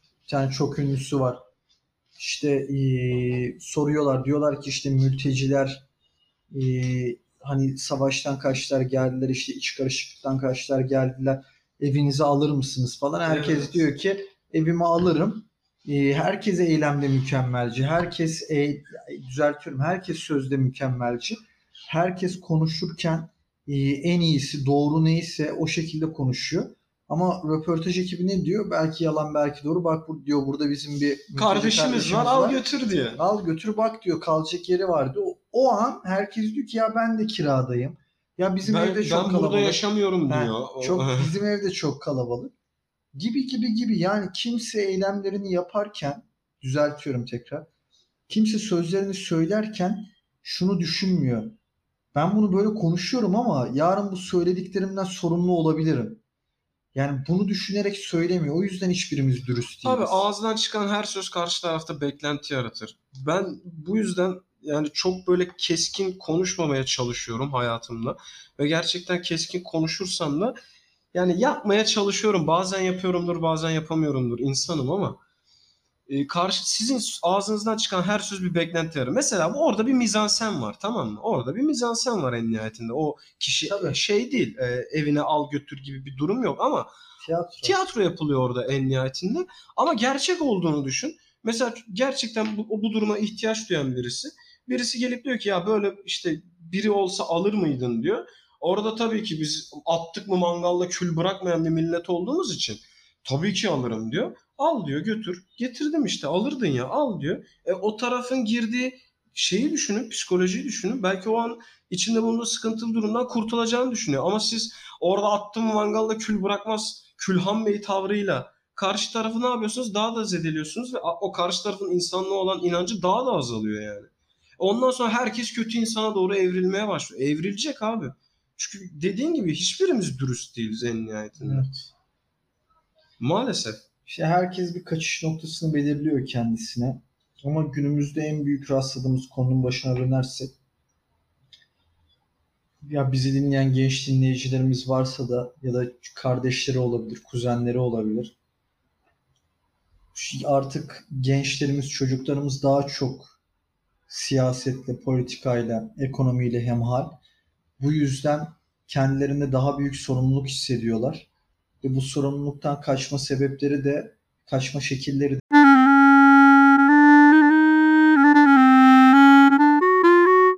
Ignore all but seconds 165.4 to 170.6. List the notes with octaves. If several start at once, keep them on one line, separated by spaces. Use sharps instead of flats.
D4
C#4
C4
C#4
C#4
D4
D#4
D4
D#4
C#4
D4
D4
C#4
C4
C#4
C#4
D4
F#4
F4
F#4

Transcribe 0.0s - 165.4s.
Bir tane çok ünlüsü var. İşte e, soruyorlar diyorlar ki işte mülteciler e, hani savaştan kaçtılar geldiler işte iç karışıklıktan kaçtılar geldiler evinize alır mısınız falan. Herkes Evet. diyor ki evime alırım. E, herkes eylemde mükemmelci. Herkes e, düzeltiyorum. Herkes sözde mükemmelci. Herkes konuşurken e, en iyisi doğru neyse o şekilde konuşuyor. Ama röportaj ekibi ne diyor? Belki yalan belki doğru. Bak bu diyor burada bizim bir Kardeşimiz var al götür diye. Al götür bak diyor kalacak yeri vardı. O, o an herkes diyor ki ya ben de kiradayım. Ya bizim Ben, evde çok ben burada kalabalık. yaşamıyorum Ha, diyor. O- Çok bizim evde çok kalabalık. Gibi gibi gibi yani kimse eylemlerini yaparken düzeltiyorum tekrar. Kimse sözlerini söylerken şunu düşünmüyor. Ben bunu böyle konuşuyorum ama yarın bu söylediklerimden sorumlu olabilirim. Yani bunu düşünerek söylemiyor. O yüzden hiçbirimiz dürüst değiliz. Abi ağzından çıkan her söz karşı tarafta beklenti yaratır. Ben bu yüzden yani çok böyle keskin konuşmamaya çalışıyorum hayatımda. Ve gerçekten keskin konuşursam da yani yapmaya çalışıyorum. Bazen yapıyorumdur, bazen yapamıyorumdur. İnsanım ama e, karşı sizin ağzınızdan çıkan her söz bir beklenti yaratır. Mesela bu orada bir mizansen var tamam mı? Orada bir mizansen var en nihayetinde. O kişi Tabii. şey değil, e, evine al götür gibi bir durum yok ama Tiyatro. tiyatro yapılıyor orada en nihayetinde. Ama gerçek olduğunu düşün. Mesela gerçekten bu, bu duruma ihtiyaç duyan birisi. Birisi gelip diyor ki ya böyle işte biri olsa alır mıydın diyor. Orada tabii ki biz attık mı mangalda kül bırakmayan bir millet olduğumuz için tabii ki alırım diyor. Al diyor götür. Getirdim işte alırdın ya al diyor. E, o tarafın girdiği şeyi düşünün, psikolojiyi düşünün. Belki o an içinde bulunduğu sıkıntılı durumdan kurtulacağını düşünüyor. Ama siz orada attım mangalda kül bırakmaz Külhan Bey tavrıyla karşı tarafı ne yapıyorsunuz? Daha da zedeliyorsunuz ve o karşı tarafın insanlığa olan inancı daha da azalıyor yani. Ondan sonra herkes kötü insana doğru evrilmeye başlıyor. Evrilecek abi. Çünkü dediğin gibi hiçbirimiz dürüst değiliz en nihayetinde. Evet. Maalesef. İşte herkes bir kaçış noktasını belirliyor kendisine. Ama günümüzde en büyük rastladığımız konunun başına dönersek ya bizi dinleyen genç dinleyicilerimiz varsa da ya da kardeşleri olabilir, kuzenleri olabilir. Artık gençlerimiz, çocuklarımız daha çok siyasetle, politikayla, ekonomiyle hemhal. Bu yüzden kendilerinde daha büyük sorumluluk hissediyorlar. Ve bu sorumluluktan kaçma sebepleri de kaçma şekilleri